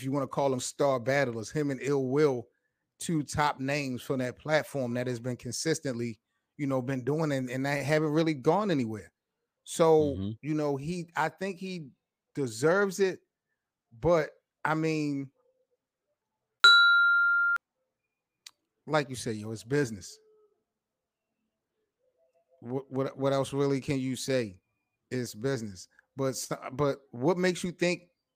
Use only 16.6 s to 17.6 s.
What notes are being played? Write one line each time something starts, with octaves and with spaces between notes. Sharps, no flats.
F6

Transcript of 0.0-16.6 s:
you want to call them star battlers, him and Ill Will two top names from that platform that has been consistently, you know, been doing and, and they haven't really gone anywhere. So, mm-hmm. you know, he I think he deserves it, but I mean,